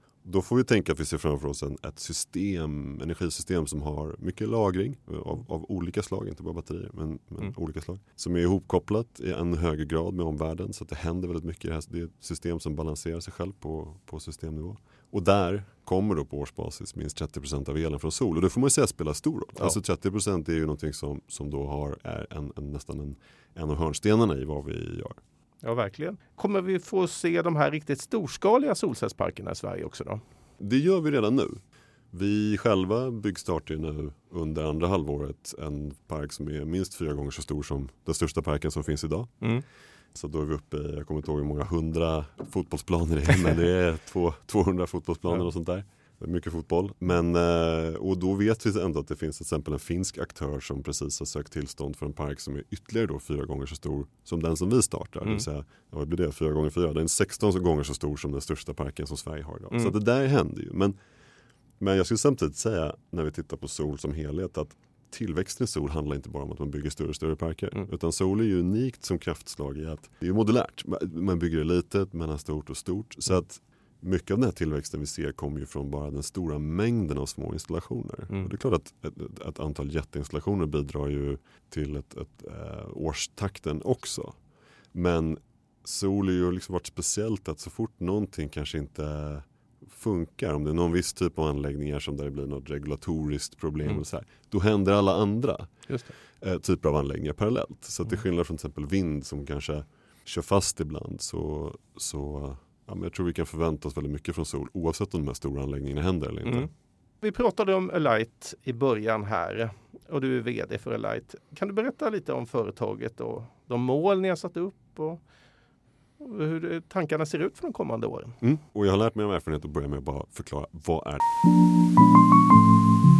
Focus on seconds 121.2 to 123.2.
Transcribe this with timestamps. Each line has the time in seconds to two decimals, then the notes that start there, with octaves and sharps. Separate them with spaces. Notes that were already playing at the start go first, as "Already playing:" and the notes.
Already playing: A#5
121.44 F3 A#3 D4
121.97 A#2 F3 G#3 B3 D4 B5
122.15 C6
122.32 C#6
122.50 A2 F3 A3 C#4 C6
123.03 C#3 F3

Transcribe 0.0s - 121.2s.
Då får vi tänka att vi ser framför oss en, ett system, energisystem som har mycket lagring av, av olika slag, inte bara batterier, men, men mm. olika slag. Som är ihopkopplat i en högre grad med omvärlden så att det händer väldigt mycket. Det, här, det är ett system som balanserar sig själv på, på systemnivå. Och där kommer då på årsbasis minst 30% av elen från sol. Och det får man ju säga spelar stor roll. Ja. Alltså 30% är ju någonting som, som då har, är en, en, nästan en, en av hörnstenarna i vad vi gör. Ja, verkligen. Kommer vi få se de här riktigt storskaliga solcellsparkerna i Sverige också då? Det gör vi redan nu. Vi själva byggstartar nu under andra halvåret en park som är minst fyra gånger så stor som den största parken som finns idag. Mm. Så då är vi uppe i, jag kommer inte ihåg hur många hundra fotbollsplaner det är, men det är två, 200 fotbollsplaner och sånt där. Mycket fotboll. Men, eh, och då vet vi ändå att det finns till exempel en finsk aktör som precis har sökt tillstånd för en park som är ytterligare då fyra gånger så stor som den som vi startar. Mm. Det vill säga, ja, vad blir det? Fyra gånger fyra? Den är 16 gånger så stor som den största parken som Sverige har idag. Mm. Så det där händer ju. Men, men jag skulle samtidigt säga när vi tittar på sol som helhet att tillväxten i sol handlar inte bara om att man bygger större och större parker. Mm. Utan sol är ju unikt som kraftslag i att det är modulärt. Man bygger det litet, mellan stort och stort. Så att mycket av den här tillväxten vi ser kommer ju från bara den stora mängden av små installationer. Mm. Och det är klart att ett, ett antal jätteinstallationer bidrar ju till ett, ett, äh, årstakten också. Men sol är ju liksom varit speciellt att så fort någonting kanske inte funkar, om det är någon viss typ av anläggningar som där det blir något regulatoriskt problem, mm. och så här, då händer alla andra eh, typer av anläggningar parallellt. Så mm. till skillnad från till exempel vind som kanske kör fast ibland så, så ja, men jag tror vi kan förvänta oss väldigt mycket från sol oavsett om de här stora anläggningarna händer eller inte. Mm. Vi pratade om Alight i början här och du är VD för Alight. Kan du berätta lite om företaget och de mål ni har satt upp och hur tankarna ser ut för de kommande åren. Mm. Och jag har lärt mig av erfarenhet att börja med att bara förklara vad är